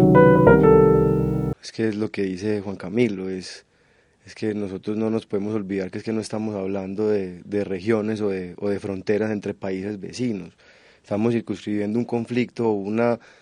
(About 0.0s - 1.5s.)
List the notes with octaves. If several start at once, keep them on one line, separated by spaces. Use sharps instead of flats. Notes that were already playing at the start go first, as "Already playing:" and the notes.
Already playing: C#2 C3 D#3 F#3
B4
B4
C2 C3 D#3 A#4
A4